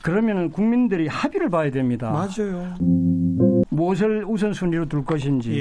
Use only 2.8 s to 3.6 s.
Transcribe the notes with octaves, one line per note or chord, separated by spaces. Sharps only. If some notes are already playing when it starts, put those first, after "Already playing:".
Already playing: G2 F3 C4
A#2 G3 C4 F4 C5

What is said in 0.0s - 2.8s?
그러면은 국민들이 합의를 봐야 됩니다. 맞아요.